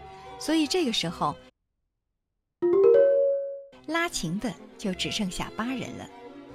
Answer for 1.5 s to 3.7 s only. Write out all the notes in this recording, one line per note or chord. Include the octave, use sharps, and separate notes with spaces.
F4
G4
A#4
C#5